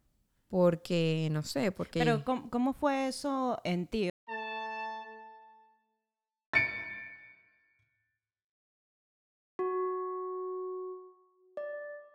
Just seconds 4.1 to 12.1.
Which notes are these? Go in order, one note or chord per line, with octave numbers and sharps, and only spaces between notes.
A3 A5
A6 C#7 D7
F#4
D5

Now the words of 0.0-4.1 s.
Porque, no sé, porque... Pero ¿cómo, ¿cómo fue eso en ti?